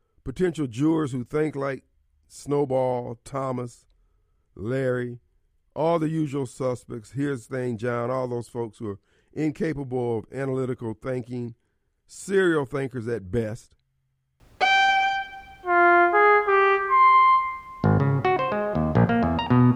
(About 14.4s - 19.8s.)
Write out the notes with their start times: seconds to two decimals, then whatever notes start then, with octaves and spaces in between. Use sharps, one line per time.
14.61 G5
15.66 F4
16.13 G#4
16.47 G4
16.91 C6
17.84 G#1
18.00 C#3
18.25 F#4
18.39 C5
18.52 G#3
18.75 D#2
18.95 A#1
19.09 A#3
19.23 E2
19.39 A#5
19.50 B2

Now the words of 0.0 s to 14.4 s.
potential jurors who think like Snowball, Thomas, Larry, all the usual suspects. Here's thing, John, all those folks who are incapable of analytical thinking, serial thinkers at best.